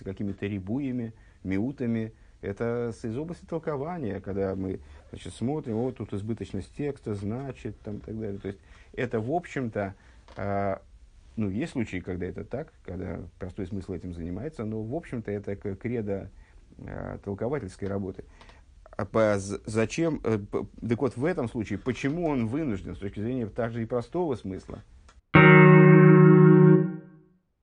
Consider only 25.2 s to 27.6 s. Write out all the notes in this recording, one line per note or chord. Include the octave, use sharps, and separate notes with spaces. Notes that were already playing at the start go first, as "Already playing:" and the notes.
D#3 F#3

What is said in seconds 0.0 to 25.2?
какими-то рибуями, миутами, это из области толкования, когда мы значит, смотрим, вот тут избыточность текста, значит, там, и так далее. То есть, это, в общем-то, э, ну, есть случаи, когда это так, когда простой смысл этим занимается, но, в общем-то, это кредо э, толковательской работы. А зачем, э, так вот в этом случае, почему он вынужден, с точки зрения также и простого смысла,